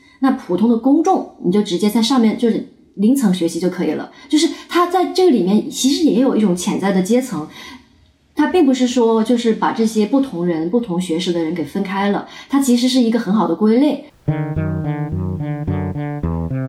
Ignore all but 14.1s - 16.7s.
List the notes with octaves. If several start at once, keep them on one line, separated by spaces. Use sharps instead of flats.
D3 D#3
F#2 D#3
D3
F#2
D3
F#2 D3
D3
E2
C3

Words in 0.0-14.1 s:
那普通的公众，你就直接在上面就是零层学习就可以了。就是他在这个里面其实也有一种潜在的阶层。它并不是说就是把这些不同人、不同学识的人给分开了，它其实是一个很好的归类。